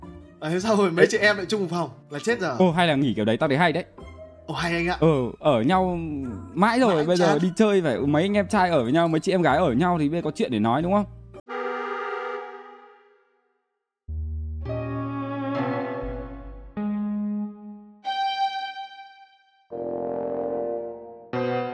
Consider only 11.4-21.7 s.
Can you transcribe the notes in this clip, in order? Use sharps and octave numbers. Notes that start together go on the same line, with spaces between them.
B3 G4 G#4 A#4
D#2
A#2 C#4 G4 D#5
C3 F3 B3
G1
G#3
G5
F1 A#2
B2 B3 C5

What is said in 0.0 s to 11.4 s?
Đấy sau rồi mấy chị em lại chung một phòng là chết giờ ô hay là nghỉ kiểu đấy tao thấy hay đấy. Ồ hay anh ạ. Ờ ở nhau mãi rồi Mãi bây giờ chán. đi chơi phải mấy anh em trai ở với nhau mấy chị em gái ở với nhau thì bây giờ có chuyện để nói đúng không